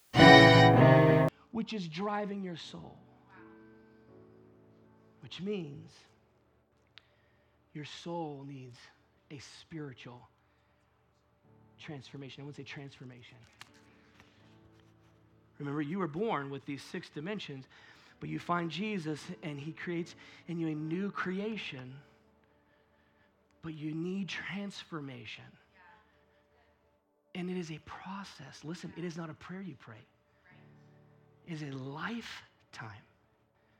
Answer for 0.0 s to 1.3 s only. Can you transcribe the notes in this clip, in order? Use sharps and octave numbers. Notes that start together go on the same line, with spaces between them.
A#1 C#3 E3 F#5 G5 A#6
C3 D#3